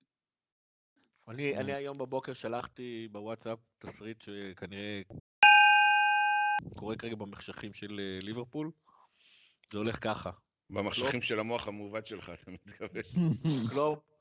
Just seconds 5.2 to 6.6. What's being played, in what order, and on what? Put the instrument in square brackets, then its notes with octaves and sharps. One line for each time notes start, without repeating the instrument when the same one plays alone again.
[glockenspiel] G#5 G6 D#7 F7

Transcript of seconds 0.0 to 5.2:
אני, אני היום בבוקר שלחתי בוואטסאפ תסריט שכנראה